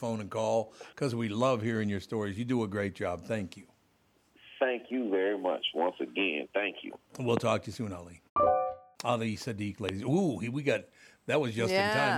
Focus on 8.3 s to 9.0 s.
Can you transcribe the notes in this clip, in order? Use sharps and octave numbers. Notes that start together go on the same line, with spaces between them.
C5 D5 F#5 D6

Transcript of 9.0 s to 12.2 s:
Ali Siddiq, ladies. Ooh, he- we got that was just in time.